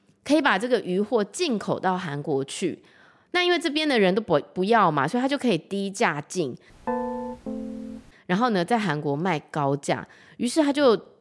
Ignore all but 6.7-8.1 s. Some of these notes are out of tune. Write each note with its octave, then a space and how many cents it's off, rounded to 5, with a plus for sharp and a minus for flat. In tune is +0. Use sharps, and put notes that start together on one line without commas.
A#3 +40 B4 +35 A5 +0
A3 +0 C4 +0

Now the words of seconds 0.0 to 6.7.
可以把这个鱼货进口到韩国去，那因为这边的人都不不要嘛，所以他就可以低价进，